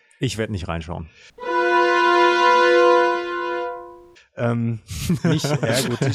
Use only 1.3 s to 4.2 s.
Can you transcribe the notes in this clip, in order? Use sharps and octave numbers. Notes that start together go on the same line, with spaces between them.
F4 B4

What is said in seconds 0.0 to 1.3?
Ich werde nicht reinschauen.